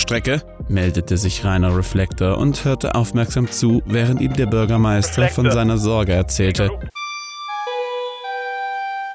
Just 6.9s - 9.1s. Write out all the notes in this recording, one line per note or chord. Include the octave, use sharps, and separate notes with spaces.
D6
G#5
B4
G5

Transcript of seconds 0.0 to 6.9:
Strecke, meldete sich Rainer Reflektor und hörte aufmerksam zu, während ihm der Bürgermeister von seiner Sorge erzählte.